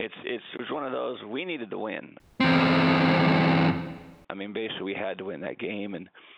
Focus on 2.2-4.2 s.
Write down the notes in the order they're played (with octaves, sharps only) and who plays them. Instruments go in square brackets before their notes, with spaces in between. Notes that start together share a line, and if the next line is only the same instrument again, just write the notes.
[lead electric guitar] E2 C4